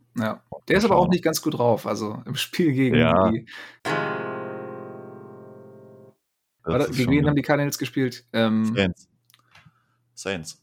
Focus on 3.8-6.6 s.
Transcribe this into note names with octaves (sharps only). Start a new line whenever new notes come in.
A2 C3 D#3 F3 G#3